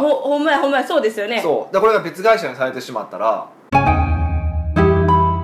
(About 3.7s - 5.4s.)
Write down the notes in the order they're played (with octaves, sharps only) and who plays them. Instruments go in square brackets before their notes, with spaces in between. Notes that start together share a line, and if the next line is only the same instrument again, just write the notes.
[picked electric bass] G1 C#3 [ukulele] C#4 G#5
[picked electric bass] D1 E2 C4 [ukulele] D#4 G5
[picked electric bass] F2 E3 G3 [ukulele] D#4 E4 G4
[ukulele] B5